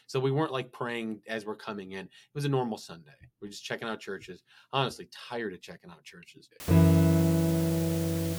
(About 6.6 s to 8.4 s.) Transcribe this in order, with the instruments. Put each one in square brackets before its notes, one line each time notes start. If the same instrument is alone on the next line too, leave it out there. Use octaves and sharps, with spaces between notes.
[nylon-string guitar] F#2 E3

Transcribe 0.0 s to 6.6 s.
So we weren't like praying as we're coming in. It was a normal Sunday. We're just checking out churches. Honestly, tired of checking out churches.